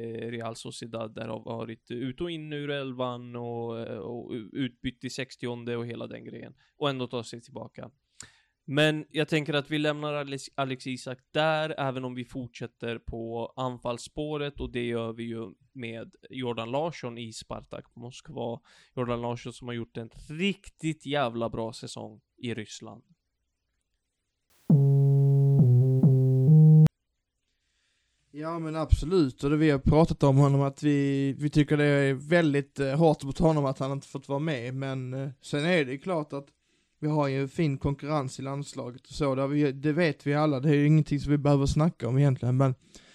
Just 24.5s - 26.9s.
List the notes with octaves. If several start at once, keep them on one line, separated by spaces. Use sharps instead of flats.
C#3
B2
C3
C3
D#3